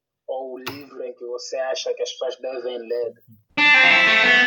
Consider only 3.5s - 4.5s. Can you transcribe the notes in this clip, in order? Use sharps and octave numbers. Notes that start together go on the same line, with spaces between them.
D4
C4
F4
E4
A3
B3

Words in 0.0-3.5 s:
ou o livro em que você acha que as pessoas devem ler,